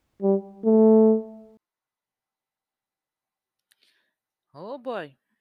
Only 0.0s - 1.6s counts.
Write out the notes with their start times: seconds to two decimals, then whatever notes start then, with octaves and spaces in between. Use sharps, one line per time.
0.22 G3
0.65 A3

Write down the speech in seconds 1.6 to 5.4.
Oh boy!